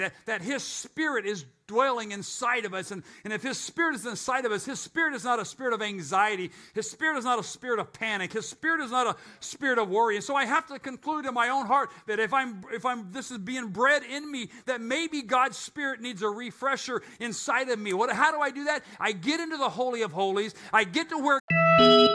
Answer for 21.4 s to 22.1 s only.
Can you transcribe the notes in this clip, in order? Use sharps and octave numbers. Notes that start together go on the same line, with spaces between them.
E3 E5
B3 G#4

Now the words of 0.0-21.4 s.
That, that His Spirit is dwelling inside of us. And, and if His Spirit is inside of us, His Spirit is not a spirit of anxiety. His Spirit is not a spirit of panic. His Spirit is not a spirit of worry. And so I have to conclude in my own heart that if I'm, if I'm, this is being bred in me, that maybe God's Spirit needs a refresher inside of me. What, how do I do that? I get into the Holy of Holies. I get to where